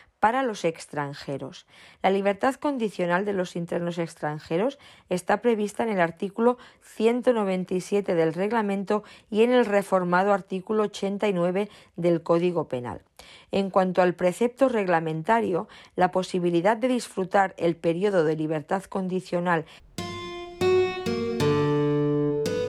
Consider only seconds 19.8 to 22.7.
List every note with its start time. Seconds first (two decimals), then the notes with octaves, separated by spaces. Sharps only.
19.98 F4
20.61 F#4
21.06 A#3
21.40 D3
22.46 B3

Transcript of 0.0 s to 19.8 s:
para los extranjeros. La libertad condicional de los internos extranjeros está prevista en el artículo 197 del reglamento y en el reformado artículo 89 del Código Penal. En cuanto al precepto reglamentario, la posibilidad de disfrutar el periodo de libertad condicional